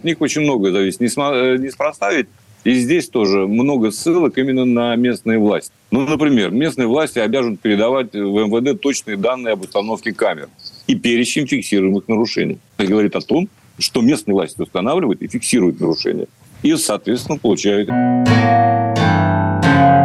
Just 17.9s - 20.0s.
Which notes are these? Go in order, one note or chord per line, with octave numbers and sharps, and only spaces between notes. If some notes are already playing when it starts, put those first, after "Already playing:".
Already playing: B2 F#3 B3
A2 F#3 A#3
G2 E3 A3
F#2 C#3 F3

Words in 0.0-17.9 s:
них очень много зависит. Неспроста ведь и здесь тоже много ссылок именно на местные власти. Ну, например, местные власти обязаны передавать в МВД точные данные об установке камер и перечень фиксируемых нарушений. Это говорит о том, что местные власти устанавливают и фиксируют нарушения. И, соответственно, получают,